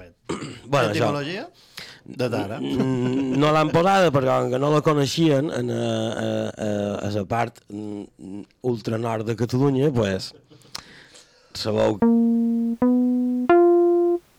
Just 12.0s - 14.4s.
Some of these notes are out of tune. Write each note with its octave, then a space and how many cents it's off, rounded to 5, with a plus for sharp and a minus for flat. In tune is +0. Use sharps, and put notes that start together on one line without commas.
A#3 -10
B3 +10
F4 -10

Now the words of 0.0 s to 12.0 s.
fet. Bueno, això. De Tara. Mm, no l'han posada perquè com que no la coneixien en, a, a, a, a la part mm, ultranord de Catalunya, pues, sabeu